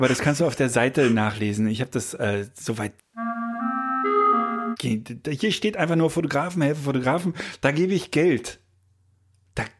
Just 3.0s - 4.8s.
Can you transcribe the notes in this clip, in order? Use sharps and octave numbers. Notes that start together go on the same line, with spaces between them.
A#3
A#3
C4
G#4
A#3
A#3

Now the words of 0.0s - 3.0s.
aber das kannst du auf der Seite nachlesen. Ich habe das äh, soweit.